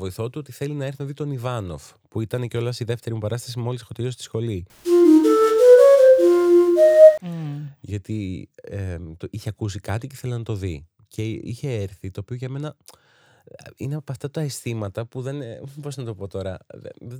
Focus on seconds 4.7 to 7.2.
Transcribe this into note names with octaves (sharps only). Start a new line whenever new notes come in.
F4
D#4
A4
B4
C#5
C5
F4
D#5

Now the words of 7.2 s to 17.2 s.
Mm. Γιατί ε, το, είχε ακούσει κάτι και ήθελε να το δει. Και είχε έρθει, το οποίο για μένα είναι από αυτά τα αισθήματα που δεν. Πώς να το πω τώρα. Δεν